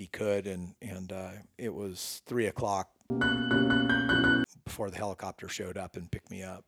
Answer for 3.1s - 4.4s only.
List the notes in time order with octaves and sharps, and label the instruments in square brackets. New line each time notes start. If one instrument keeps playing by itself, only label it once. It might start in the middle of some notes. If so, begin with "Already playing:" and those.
Already playing: [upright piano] B2 A#3 C#4 G4
[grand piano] F#6
[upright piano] B2 A#3 C#4 G4 [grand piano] F#6
[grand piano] F#6
G6
[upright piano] B2 F#3 C#4 E4 [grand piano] F#6
[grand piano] F#6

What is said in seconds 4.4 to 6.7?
before the helicopter showed up and picked me up.